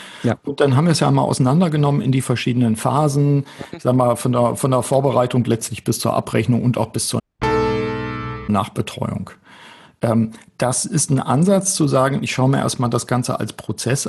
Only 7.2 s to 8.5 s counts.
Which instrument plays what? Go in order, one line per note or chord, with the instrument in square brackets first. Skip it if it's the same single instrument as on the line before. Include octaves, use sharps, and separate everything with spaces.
[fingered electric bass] B1 [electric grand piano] G#2 A4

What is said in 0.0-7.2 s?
Ja. Und dann haben wir es ja mal auseinandergenommen in die verschiedenen Phasen, mhm. sagen wir, von der, von der Vorbereitung letztlich bis zur Abrechnung und auch bis zur